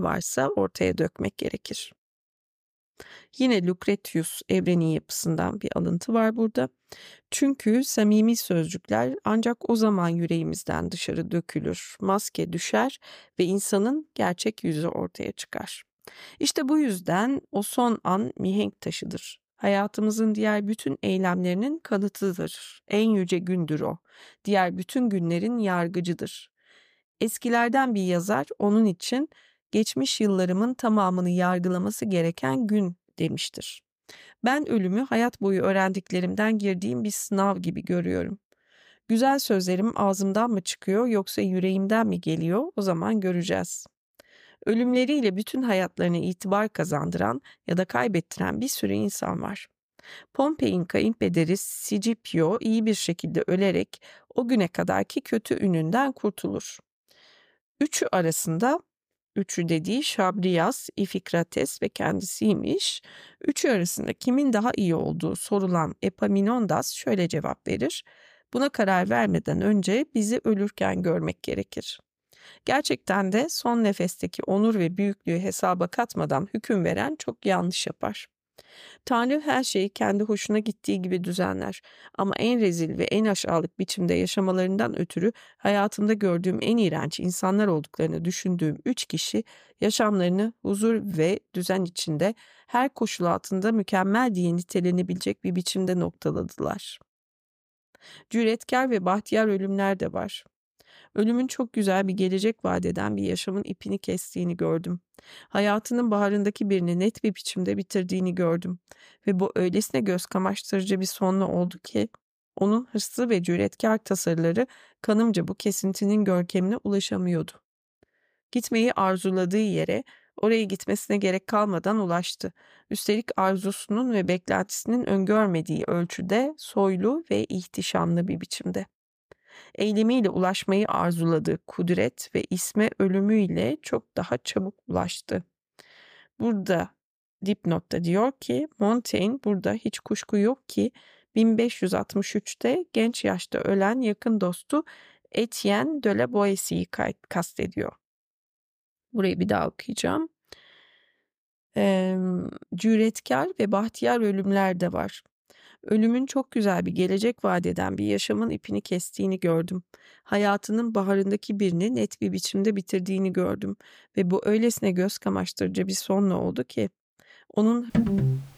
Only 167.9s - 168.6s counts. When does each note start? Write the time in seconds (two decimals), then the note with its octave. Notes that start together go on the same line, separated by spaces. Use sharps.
167.95 A#3
168.06 G3
168.18 C3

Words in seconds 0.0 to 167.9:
varsa ortaya dökmek gerekir. Yine Lucretius evreni yapısından bir alıntı var burada. Çünkü samimi sözcükler ancak o zaman yüreğimizden dışarı dökülür, maske düşer ve insanın gerçek yüzü ortaya çıkar. İşte bu yüzden o son an mihenk taşıdır. Hayatımızın diğer bütün eylemlerinin kanıtıdır. En yüce gündür o. Diğer bütün günlerin yargıcıdır. Eskilerden bir yazar onun için geçmiş yıllarımın tamamını yargılaması gereken gün demiştir. Ben ölümü hayat boyu öğrendiklerimden girdiğim bir sınav gibi görüyorum. Güzel sözlerim ağzımdan mı çıkıyor yoksa yüreğimden mi geliyor o zaman göreceğiz. Ölümleriyle bütün hayatlarına itibar kazandıran ya da kaybettiren bir sürü insan var. Pompei'in kayınpederi Scipio iyi bir şekilde ölerek o güne kadarki kötü ününden kurtulur. Üçü arasında Üçü dediği Şabriyas, İfikrates ve kendisiymiş. Üçü arasında kimin daha iyi olduğu sorulan Epaminondas şöyle cevap verir. Buna karar vermeden önce bizi ölürken görmek gerekir. Gerçekten de son nefesteki onur ve büyüklüğü hesaba katmadan hüküm veren çok yanlış yapar. Tanrı her şeyi kendi hoşuna gittiği gibi düzenler ama en rezil ve en aşağılık biçimde yaşamalarından ötürü hayatımda gördüğüm en iğrenç insanlar olduklarını düşündüğüm üç kişi yaşamlarını huzur ve düzen içinde her koşul altında mükemmel diye nitelenebilecek bir biçimde noktaladılar. Cüretkar ve bahtiyar ölümler de var. Ölümün çok güzel bir gelecek vadeden bir yaşamın ipini kestiğini gördüm. Hayatının baharındaki birini net bir biçimde bitirdiğini gördüm. Ve bu öylesine göz kamaştırıcı bir sonla oldu ki onun hırslı ve cüretkar tasarıları kanımca bu kesintinin görkemine ulaşamıyordu. Gitmeyi arzuladığı yere oraya gitmesine gerek kalmadan ulaştı. Üstelik arzusunun ve beklentisinin öngörmediği ölçüde soylu ve ihtişamlı bir biçimde eylemiyle ulaşmayı arzuladığı kudret ve isme ölümüyle çok daha çabuk ulaştı. Burada dipnotta diyor ki Montaigne burada hiç kuşku yok ki 1563'te genç yaşta ölen yakın dostu Etienne de la Boétie'yi kastediyor. Burayı bir daha okuyacağım. Ee, cüretkar ve bahtiyar ölümler de var. Ölümün çok güzel bir gelecek vadeden bir yaşamın ipini kestiğini gördüm. Hayatının baharındaki birini net bir biçimde bitirdiğini gördüm ve bu öylesine göz kamaştırıcı bir sonla oldu ki onun